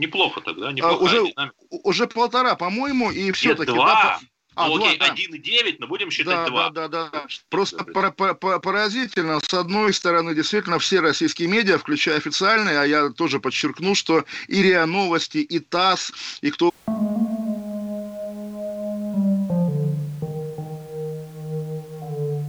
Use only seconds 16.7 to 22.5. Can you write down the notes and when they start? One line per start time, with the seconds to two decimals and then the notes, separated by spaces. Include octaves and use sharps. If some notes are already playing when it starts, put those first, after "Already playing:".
16.88 A3
16.98 G#3
17.16 A#3
17.22 A3
17.45 G#3
19.14 G3
19.50 F3
19.68 D3
20.22 D#3
20.58 D#3
22.02 D3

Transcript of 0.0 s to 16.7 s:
неплохо тогда А, уже, уже полтора, по-моему, и все-таки... Два. Да, а, ну, окей, да. 1,9, но будем считать да, 2. Да, да, да. Просто поразительно. С одной стороны, действительно, все российские медиа, включая официальные, а я тоже подчеркну, что и РИА Новости, и ТАСС, и кто